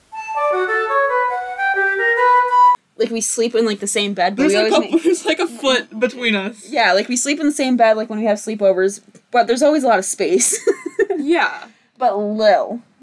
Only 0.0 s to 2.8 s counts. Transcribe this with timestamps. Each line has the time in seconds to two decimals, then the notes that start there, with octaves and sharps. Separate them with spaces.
0.13 A5
0.36 D5
0.52 F#4
0.68 A4
0.89 C#5
1.09 B4
1.30 F#5
1.57 G5
1.75 G4
1.98 A#4
2.16 B4
2.49 B5